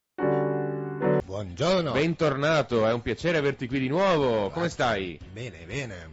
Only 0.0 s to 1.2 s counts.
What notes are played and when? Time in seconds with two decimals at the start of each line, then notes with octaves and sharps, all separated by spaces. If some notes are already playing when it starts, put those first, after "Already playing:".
0.18 D3 G3 C#4 F#4
1.00 D3 F#3 B3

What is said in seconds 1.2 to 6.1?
Buongiorno. Bentornato, è un piacere averti qui di nuovo. Come stai? Bene, bene.